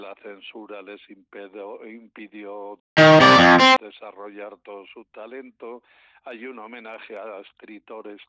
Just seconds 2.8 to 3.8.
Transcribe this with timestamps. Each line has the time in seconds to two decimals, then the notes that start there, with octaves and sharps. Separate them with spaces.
2.98 D#3
3.20 C3 D5
3.38 F2
3.59 C4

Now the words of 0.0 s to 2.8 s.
la censura les impidió,